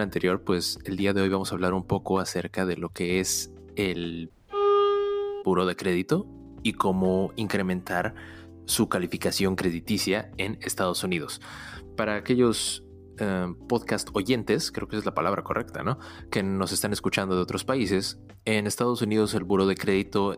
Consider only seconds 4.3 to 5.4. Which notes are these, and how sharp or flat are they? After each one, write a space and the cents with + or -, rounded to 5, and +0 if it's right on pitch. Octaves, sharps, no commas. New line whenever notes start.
G#4 -40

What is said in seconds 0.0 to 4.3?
anterior, pues el día de hoy vamos a hablar un poco acerca de lo que es el